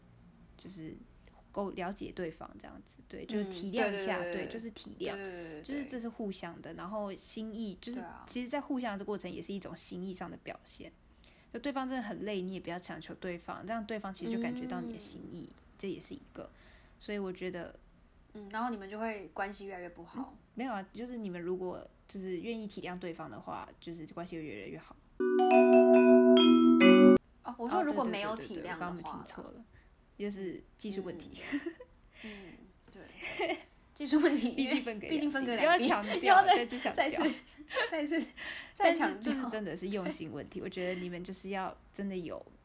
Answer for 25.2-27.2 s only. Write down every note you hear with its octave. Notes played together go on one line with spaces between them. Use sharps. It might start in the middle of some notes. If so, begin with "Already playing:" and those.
Already playing: B3 D4 F#4
F#5
B3 F#4 E5
E5
B3 F#4 E5
B3 E4
G3 B3 D4 F#4 C#5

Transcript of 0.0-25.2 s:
就是够了解对方这样子，对，就是体谅一下，对，就是体谅，就是这是互相的。然后心意就是，其实，在互相的过程也是一种心意上的表现。就对方真的很累，你也不要强求对方，这样对方其实就感觉到你的心意，这也是一个。所以我觉得。嗯，然后你们就会关系越来越不好。没有啊，就是你们如果就是愿意体谅对方的话，就是关系会越来越好。